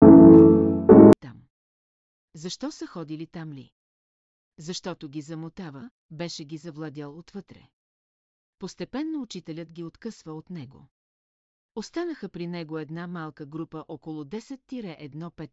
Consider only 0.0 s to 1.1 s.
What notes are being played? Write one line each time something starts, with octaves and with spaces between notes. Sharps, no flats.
F#2 E3 A3
A2 G#3 C#4 F#4 A4